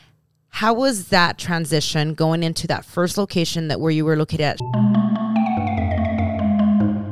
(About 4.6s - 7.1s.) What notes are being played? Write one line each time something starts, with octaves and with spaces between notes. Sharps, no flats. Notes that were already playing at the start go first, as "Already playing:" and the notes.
Already playing: B2 A5
G#3
A3
A3
A3 G5
F#5
G2
F5
F2 E5
D#5
A3
E5
F#2 F5
G#3
G#3
G#2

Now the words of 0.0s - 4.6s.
How was that transition going into that first location that where you were located at